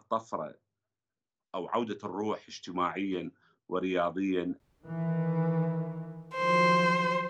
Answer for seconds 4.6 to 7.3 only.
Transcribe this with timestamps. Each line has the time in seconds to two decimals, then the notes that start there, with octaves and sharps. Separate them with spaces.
4.81 D#3 E3
6.36 D#3 F3 F#3 C5